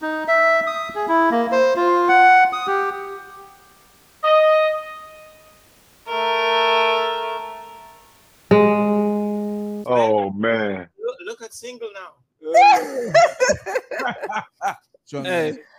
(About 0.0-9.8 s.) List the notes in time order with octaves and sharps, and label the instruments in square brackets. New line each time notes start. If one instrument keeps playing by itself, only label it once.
[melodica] D#4
E5
D#6
G#4
E4
A#3
C5
F4
F#5
D#6
G4
[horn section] D#5
[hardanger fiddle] A3 A#4
[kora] G#3